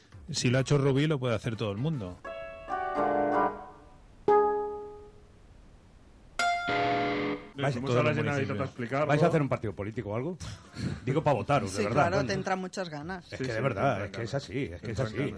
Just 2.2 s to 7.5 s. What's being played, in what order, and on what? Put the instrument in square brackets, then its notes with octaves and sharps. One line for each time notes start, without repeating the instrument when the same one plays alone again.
[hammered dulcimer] C#5 E5
F#4 G4 D5
A#2 D3 G#3 D4
G3 G#3 D#4 F#4
[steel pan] G#4
[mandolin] F5
[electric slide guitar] D4 G#4 B4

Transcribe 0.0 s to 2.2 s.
si lo ha hecho Rubí, lo puede hacer todo el mundo.